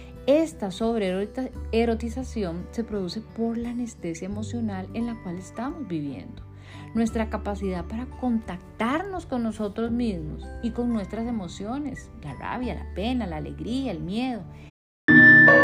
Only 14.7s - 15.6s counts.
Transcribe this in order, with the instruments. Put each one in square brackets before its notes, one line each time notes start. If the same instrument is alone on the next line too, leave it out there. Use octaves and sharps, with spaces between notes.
[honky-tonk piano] B2 D#3 [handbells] A6
[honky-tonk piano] B4 C#5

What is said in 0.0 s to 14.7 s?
esta sobreerotización se produce por la anestesia emocional en la cual estamos viviendo. Nuestra capacidad para contactarnos con nosotros mismos y con nuestras emociones, la rabia, la pena, la alegría, el miedo.